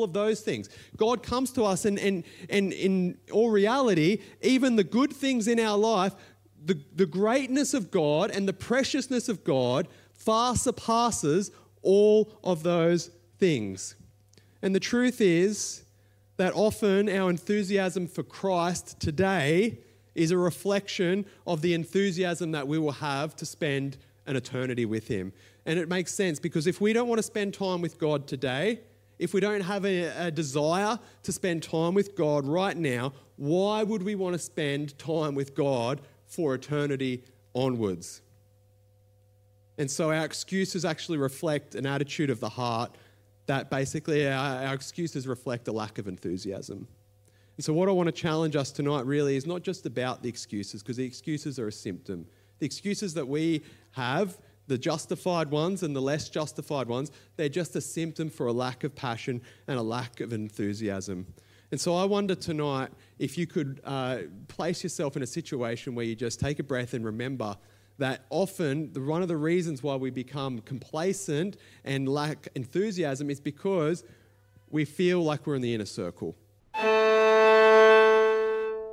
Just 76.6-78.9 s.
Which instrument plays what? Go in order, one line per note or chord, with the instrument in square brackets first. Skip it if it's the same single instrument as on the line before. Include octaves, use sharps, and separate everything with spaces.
[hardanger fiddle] A3 A5